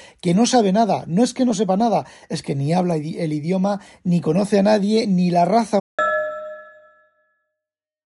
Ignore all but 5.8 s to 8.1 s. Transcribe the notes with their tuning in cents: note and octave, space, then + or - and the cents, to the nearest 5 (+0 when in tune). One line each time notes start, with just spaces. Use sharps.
D#5 -25 E6 +10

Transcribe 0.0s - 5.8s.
que no sabe nada, no es que no sepa nada, es que ni habla el idioma, ni conoce a nadie, ni la raza